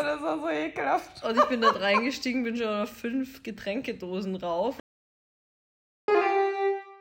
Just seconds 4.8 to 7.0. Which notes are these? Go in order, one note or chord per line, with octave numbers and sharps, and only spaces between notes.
G#4
F4
G4